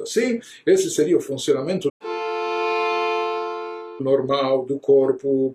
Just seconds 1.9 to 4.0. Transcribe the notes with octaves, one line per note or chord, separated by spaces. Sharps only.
F4 A4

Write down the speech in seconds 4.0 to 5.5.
normal do corpo.